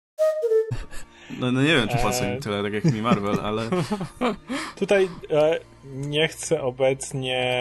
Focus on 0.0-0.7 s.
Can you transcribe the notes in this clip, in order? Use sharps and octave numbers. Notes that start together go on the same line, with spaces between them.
D#5
A#4
A4